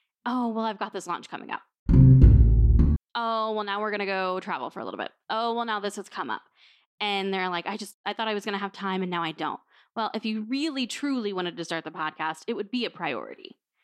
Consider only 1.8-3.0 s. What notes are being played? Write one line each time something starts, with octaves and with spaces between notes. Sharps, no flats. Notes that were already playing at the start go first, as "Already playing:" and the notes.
C3 F#3
A1 D2
D2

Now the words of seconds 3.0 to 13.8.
Oh, well, now we're going to go travel for a little bit. Oh, well, now this has come up. And they're like, I just, I thought I was going to have time, and now I don't. Well, if you really truly wanted to start the podcast, it would be a priority.